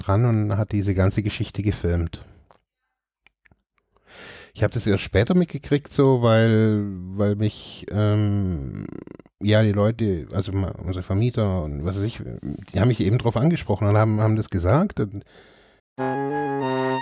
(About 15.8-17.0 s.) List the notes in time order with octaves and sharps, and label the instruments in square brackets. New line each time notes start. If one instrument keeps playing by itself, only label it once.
[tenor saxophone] C3 [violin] G#5
[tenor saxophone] C#3
[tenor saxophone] D3 [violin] G#5
[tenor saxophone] C#3
[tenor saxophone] C3 [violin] A#5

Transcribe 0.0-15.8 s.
dran und hat diese ganze Geschichte gefilmt. Ich habe das erst später mitgekriegt, so, weil, weil mich, ähm, ja, die Leute, also unsere Vermieter und was weiß ich, die haben mich eben drauf angesprochen und haben, haben das gesagt und